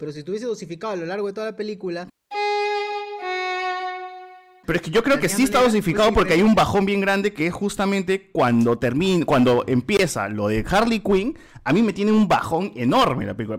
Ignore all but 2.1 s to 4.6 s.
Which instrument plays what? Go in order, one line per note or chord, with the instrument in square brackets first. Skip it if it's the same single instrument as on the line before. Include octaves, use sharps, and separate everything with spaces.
[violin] G#4
F#4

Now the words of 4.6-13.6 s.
Pero es que yo creo que sí está dosificado porque hay un bajón bien grande que es justamente cuando termina, cuando empieza lo de Harley Quinn, a mí me tiene un bajón enorme la película.